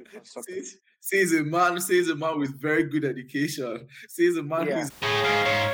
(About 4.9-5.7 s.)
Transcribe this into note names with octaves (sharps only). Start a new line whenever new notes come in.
A2 G#4
G#2 F5
G#2 C#5